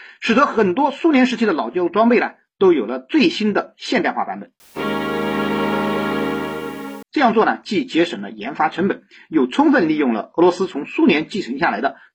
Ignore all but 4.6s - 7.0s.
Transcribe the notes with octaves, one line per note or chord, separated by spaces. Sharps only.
D#2 G#3 C#4 A#4